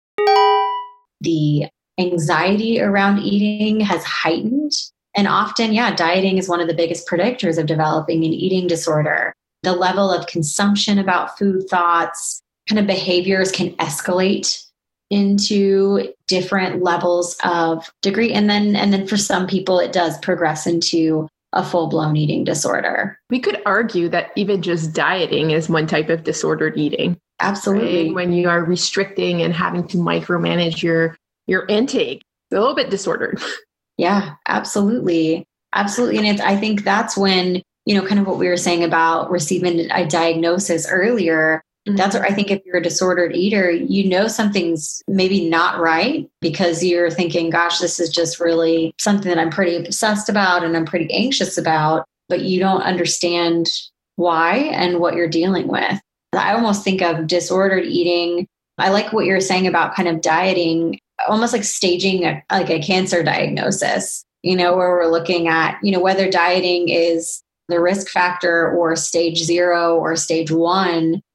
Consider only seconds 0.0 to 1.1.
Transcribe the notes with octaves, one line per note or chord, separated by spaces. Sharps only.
G#4
G5
B5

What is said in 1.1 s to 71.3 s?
the anxiety around eating has heightened. And often, yeah, dieting is one of the biggest predictors of developing an eating disorder the level of consumption about food thoughts, kind of behaviors can escalate into different levels of degree and then and then for some people it does progress into a full-blown eating disorder. We could argue that even just dieting is one type of disordered eating. Absolutely. Right? When you are restricting and having to micromanage your your intake, it's a little bit disordered. Yeah, absolutely. Absolutely. And it's I think that's when you know, kind of what we were saying about receiving a diagnosis earlier. Mm-hmm. That's what I think if you're a disordered eater, you know something's maybe not right because you're thinking, gosh, this is just really something that I'm pretty obsessed about and I'm pretty anxious about, but you don't understand why and what you're dealing with. I almost think of disordered eating. I like what you're saying about kind of dieting, almost like staging a, like a cancer diagnosis, you know, where we're looking at, you know, whether dieting is the risk factor or stage zero or stage one.